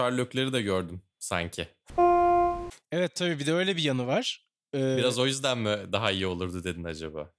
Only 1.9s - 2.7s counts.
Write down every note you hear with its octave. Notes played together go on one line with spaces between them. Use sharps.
F4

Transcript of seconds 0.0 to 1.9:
Leclerc'i de gördüm sanki.